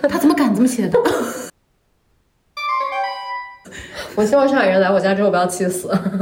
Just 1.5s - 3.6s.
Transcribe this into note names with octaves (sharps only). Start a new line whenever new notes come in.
D6
C6
C#5
G5
B5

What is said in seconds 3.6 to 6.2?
我希望上海人来我家之后不要气死。